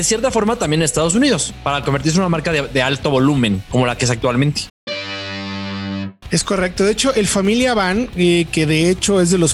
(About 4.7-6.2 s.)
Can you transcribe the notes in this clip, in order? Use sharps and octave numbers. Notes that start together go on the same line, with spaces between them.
G2 D5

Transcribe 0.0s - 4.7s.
cierta forma también en Estados Unidos, para convertirse en una marca de, alto volumen, como la que es actualmente.